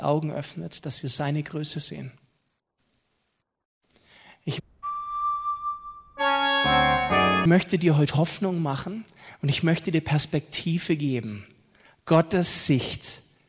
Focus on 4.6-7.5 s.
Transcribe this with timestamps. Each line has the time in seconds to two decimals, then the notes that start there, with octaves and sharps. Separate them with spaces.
4.83 D6
6.19 C#4 C#5 A5
6.64 D2 C4 F#5 G5
7.10 F#2 A3 D#4 G#4 D5